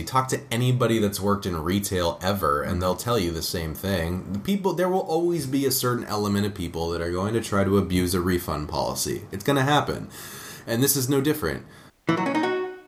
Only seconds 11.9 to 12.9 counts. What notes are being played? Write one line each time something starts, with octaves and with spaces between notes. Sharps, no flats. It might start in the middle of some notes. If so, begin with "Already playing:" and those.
E3
F#3
C#4
D#4
F#4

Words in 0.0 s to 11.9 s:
Talk to anybody that's worked in retail ever, and they'll tell you the same thing. The people, there will always be a certain element of people that are going to try to abuse a refund policy. It's going to happen, and this is no different.